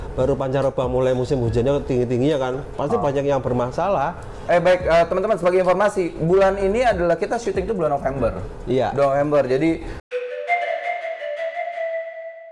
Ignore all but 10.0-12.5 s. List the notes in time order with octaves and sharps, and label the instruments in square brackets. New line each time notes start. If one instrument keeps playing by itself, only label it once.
[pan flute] B4
D5
F5
D5
E5
F5
E5
D5
E5
F5
E5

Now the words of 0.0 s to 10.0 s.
baru pancaroba mulai musim hujannya tinggi tingginya kan pasti Oh. banyak yang bermasalah. Eh baik eh, teman-teman sebagai informasi bulan ini adalah kita syuting itu bulan November. Iya. November jadi